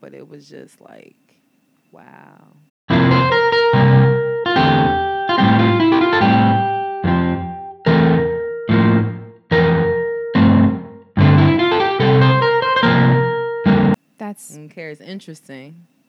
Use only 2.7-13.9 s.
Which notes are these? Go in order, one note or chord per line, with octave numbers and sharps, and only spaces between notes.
F2 C3 F3 A#3 E4
C5
A#4
A#4
C3 G3 A#3
F4
E2 D3 A3 C4 G4
F4
A2 G3 C4 G4
F4
E4
G4
F4
A4
A2 G3 C4 G4
F2 D3 F3 C4
E2 E3 A3 C4 A#4
A2 F3 A#3
F2 E3 A#4
G2 F3 A3 C4
G2 D3 A3 C4
E4
F4
A4
G4
C3 G3 C4 A4
C5
A#4
C5
C5
C3 F3 A#3 A#4
F2 D3 G3 A#3